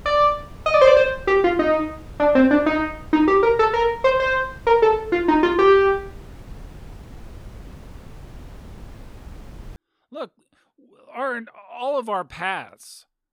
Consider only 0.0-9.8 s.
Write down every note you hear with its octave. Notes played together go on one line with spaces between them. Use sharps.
D5
D#5
D5
C5
D5
C5
G4
F4
D#4
D4
C4
D4
D#4
D#4
G4
A#4
A4
A#4
C5
C5
A#4
A4
F4
D#4
F4
G4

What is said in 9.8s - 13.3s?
Look, our all of our paths,